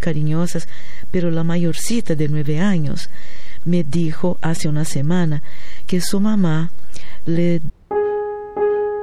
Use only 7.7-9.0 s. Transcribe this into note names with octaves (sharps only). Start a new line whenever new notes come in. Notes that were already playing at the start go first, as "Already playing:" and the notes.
G#4
G#4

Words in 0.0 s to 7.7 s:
cariñosas, pero la mayorcita de nueve años me dijo hace una semana que su mamá le,